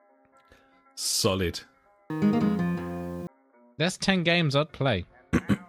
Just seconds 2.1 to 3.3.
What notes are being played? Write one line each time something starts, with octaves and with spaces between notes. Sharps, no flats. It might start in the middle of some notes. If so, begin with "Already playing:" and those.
Already playing: D#3
G#3
A#3
F2 G#3
F3
F2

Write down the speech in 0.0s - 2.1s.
Solid.